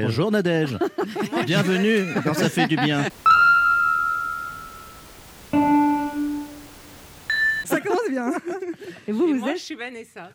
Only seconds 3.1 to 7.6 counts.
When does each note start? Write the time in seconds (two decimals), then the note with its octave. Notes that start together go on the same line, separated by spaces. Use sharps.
3.26 E6 F6
5.53 D4
7.30 A6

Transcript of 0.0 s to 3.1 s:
Bonjour Nadège. Bienvenue quand ça fait du bien.